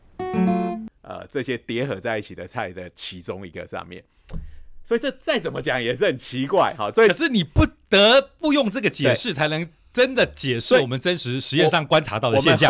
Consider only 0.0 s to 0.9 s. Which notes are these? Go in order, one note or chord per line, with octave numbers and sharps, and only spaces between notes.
F#4
F#3 A3
F4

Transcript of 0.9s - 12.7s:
呃，这些叠合在一起的菜的其中一个上面，所以这再怎么讲也是很奇怪哈。所以可是你不得不用这个解释，才能真的解释我们真实实验上观察到的现象。